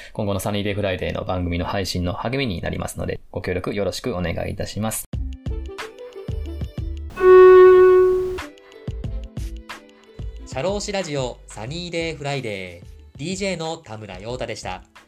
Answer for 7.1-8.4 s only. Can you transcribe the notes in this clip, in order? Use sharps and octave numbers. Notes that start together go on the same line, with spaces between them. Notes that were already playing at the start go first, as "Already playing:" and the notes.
F#4